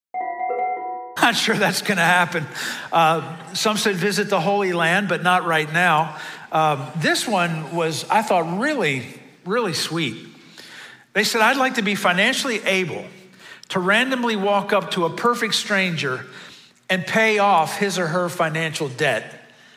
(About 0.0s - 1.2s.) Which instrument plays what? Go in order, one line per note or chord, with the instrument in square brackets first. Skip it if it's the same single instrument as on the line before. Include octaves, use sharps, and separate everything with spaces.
[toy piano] F#5
F4 F5
F#5
G#4 B4
F#5
F4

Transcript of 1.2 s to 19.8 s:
not sure that's going to happen. Uh, some said visit the Holy Land, but not right now. Um, this one was, I thought, really, really sweet. They said, I'd like to be financially able to randomly walk up to a perfect stranger and pay off his or her financial debt